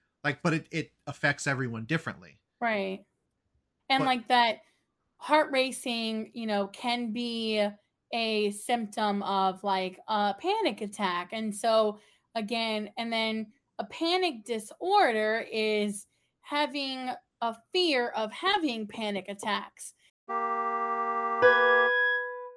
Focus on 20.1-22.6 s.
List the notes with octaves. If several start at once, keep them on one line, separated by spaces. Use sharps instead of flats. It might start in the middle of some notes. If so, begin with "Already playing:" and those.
A#3 G4
B4 G#6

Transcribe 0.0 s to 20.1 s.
Like, but it, it affects everyone differently. Right. And But- like that heart racing, you know, can be a symptom of like a panic attack. And so again, and then a panic disorder is having a fear of having panic attacks.